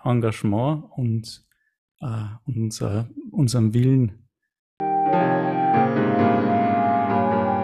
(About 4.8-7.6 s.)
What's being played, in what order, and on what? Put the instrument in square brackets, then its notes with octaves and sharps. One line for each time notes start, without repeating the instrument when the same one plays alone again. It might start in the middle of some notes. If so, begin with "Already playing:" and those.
Already playing: [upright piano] D#3 G3 [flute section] G5
[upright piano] D#3 [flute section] C#5
[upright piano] F3
C3 D#3
[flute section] G5
[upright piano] A#2 C#3 [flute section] C5
[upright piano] G#2 C3
[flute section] F5
[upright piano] G2 A#2
[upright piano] G#2 [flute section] F5
[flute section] G#5
[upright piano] G2 A#2 [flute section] C#5
[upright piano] G2 A#2
[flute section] G5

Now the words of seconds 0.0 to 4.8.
Engagement und äh, unser, unserem Willen